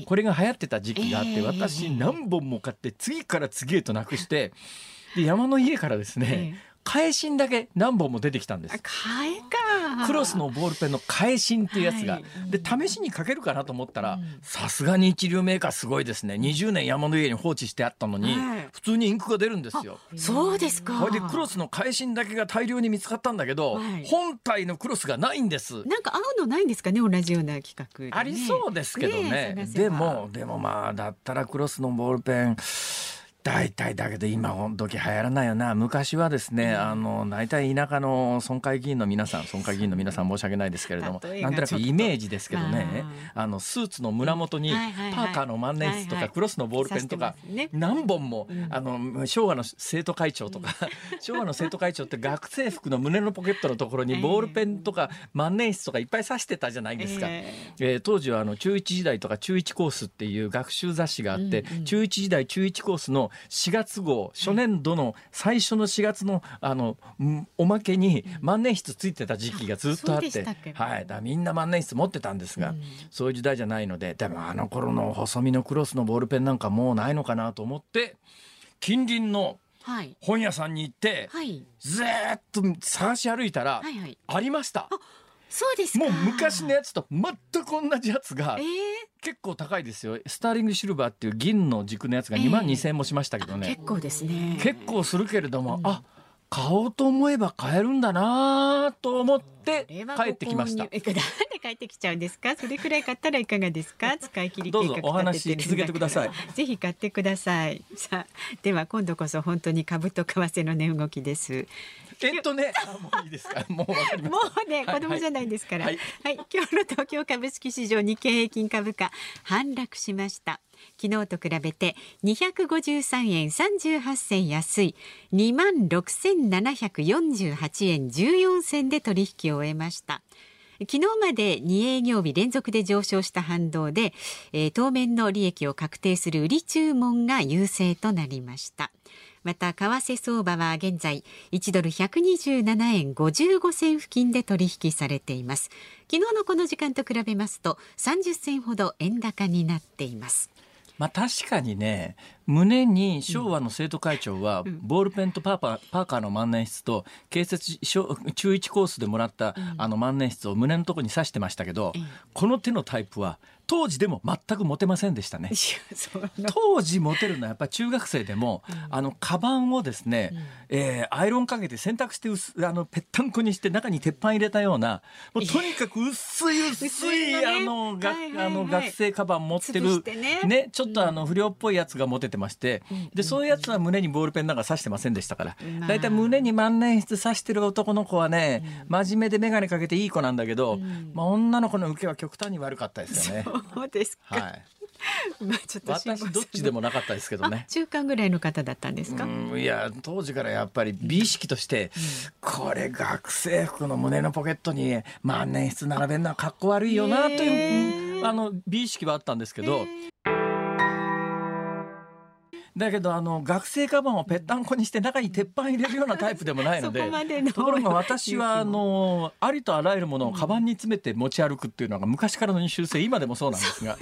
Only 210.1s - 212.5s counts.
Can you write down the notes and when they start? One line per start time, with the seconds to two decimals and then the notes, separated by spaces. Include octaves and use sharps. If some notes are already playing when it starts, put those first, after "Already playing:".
210.26 E3 G3 A4
210.79 B5 A#6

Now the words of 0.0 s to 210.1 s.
これが流行ってた時期があって、ええ私何本も買って次から次へとなくしてで山の家からですね、返信だけ何本も出てきたんですあ。替えか。クロスのボールペンの返信っていうやつが、はいで試しにかけるかなと思ったらさすがに一流メーカーすごいですね20年山の家に放置してあったのに、はい普通にインクが出るんですよ。そうですか。それでクロスの返信だけが大量に見つかったんだけど、はい本体のクロスがないんです。なんか合うのないんですかね、同じような企画でね、ありそうですけどねえ探せばでもでもまあだったらクロスのボールペン大体だけど今本時流行らないよな。昔はですね、あの、大体田舎の村会議員の皆さん、村会議員の皆さん申し訳ないですけれども、なんとなくイメージですけどね、あの、スーツの胸元に、パーカーの万年筆とか、クロスのボールペンとか、何本も、あの、昭和の生徒会長とか、昭和の生徒会長って学生服の胸のポケットのところにボールペンとか万年筆とかいっぱい刺してたじゃないですか。えー、当時はあの、中1時代とか中1コースっていう学習雑誌があって、中1時代中1コースの4月号、初年度の最初の4月の、あの、おまけに万年筆ついてた時期がずっとあって、はい。だみんな万年筆持ってたんですが、そういう時代じゃないので、でもあの頃の細身のクロスのボールペンなんかもうないのかなと思って、近隣の本屋さんに行って、はい、ずっと探し歩いたら、はいはい、ありました。そうですもう昔のやつと全く同じやつが、えー、結構高いですよ。スターリングシルバーっていう銀の軸のやつが2万2千円もしましたけどね。えー、結構ですね。結構するけれども、うん、あ、買おうと思えば買えるんだなと思って帰ってきました。なんで帰ってきちゃうんですか？それくらい買ったらいかがですか？使い切りどうぞお話続けてください。ぜひ買ってください。さあ、では今度こそ本当に株と為替の値動きです。えっとね、もういいですか？もうもうね、子供じゃないですから。はい、はい、今日の東京株式市場日経平均株価反落しました。昨日と比べて253円38銭安い 2万6748円14銭で取引を終えました。昨日まで2営業日連続で上昇した反動で、えー、当面の利益を確定する売り注文が優勢となりました。また、為替相場は現在、1ドル127円55銭付近で取引されています。昨日のこの時間と比べますと、30銭ほど円高になっています。まあ確かにね、胸に昭和の生徒会長は、ボールペンとパーパーパーカーの万年筆と、建設中1コースでもらった、あの万年筆を胸のところに刺してましたけど、この手のタイプは、当時でも全く持てませんでしたね。当時持てるのはやっぱり中学生でも、うん、あの、カバンをですね、うん、えー、アイロンかけて洗濯して薄、あの、ぺったんこにして中に鉄板入れたような、もうとにかく薄い薄い、ね、あの、が、はいはいはい、あの、学生カバン持ってる、ね、ね、ちょっとあの、不良っぽいやつが持ててまして、うん、で、そういうやつは胸にボールペンなんか刺してませんでしたから、だいたい胸に万年筆刺してる男の子はね、真面目で眼鏡かけていい子なんだけど、まあ、女の子の受けは極端に悪かったですよね。そうですか。はい。まあちょっと私どっちでもなかったですけどね。中間ぐらいの方だったんですか？いや当時からやっぱり美意識として、これ学生服の胸のポケットに万年筆並べるのはかっこ悪いよなという、あの美意識はあったんですけど。